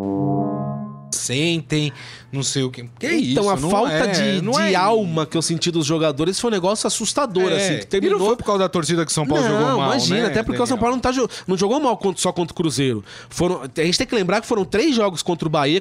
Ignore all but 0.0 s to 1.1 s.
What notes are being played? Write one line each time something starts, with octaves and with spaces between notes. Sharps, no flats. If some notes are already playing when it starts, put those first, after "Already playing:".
Already playing: G2
C#3
G#3
C#3